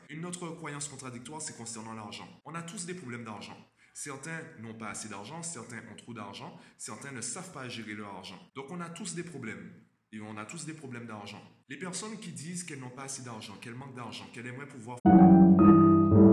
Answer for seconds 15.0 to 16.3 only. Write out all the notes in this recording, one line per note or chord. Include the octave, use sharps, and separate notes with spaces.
F#2 E3 G3 F#5
G5
G2 E3 G3 D#6
A2 G3